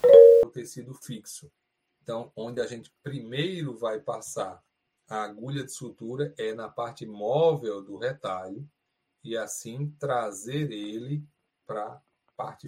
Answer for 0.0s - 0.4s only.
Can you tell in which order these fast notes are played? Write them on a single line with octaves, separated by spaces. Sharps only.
B4 C#5 A#4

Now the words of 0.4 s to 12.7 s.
o tecido fixo. Então, onde a gente primeiro vai passar a agulha de sutura é na parte móvel do retalho e assim trazer ele para a parte